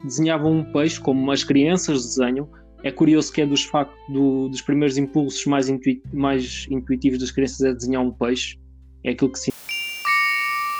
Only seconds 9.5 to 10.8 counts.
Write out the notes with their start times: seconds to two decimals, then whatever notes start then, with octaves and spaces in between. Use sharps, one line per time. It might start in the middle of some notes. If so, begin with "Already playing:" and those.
9.69 D7 F7
10.05 D6 A#6 C#7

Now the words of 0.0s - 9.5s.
desenhavam um peixe como as crianças desenham. É curioso que é dos, facto, do- dos primeiros impulsos mais, mais intuitivos das crianças é desenhar um peixe. É aquilo que se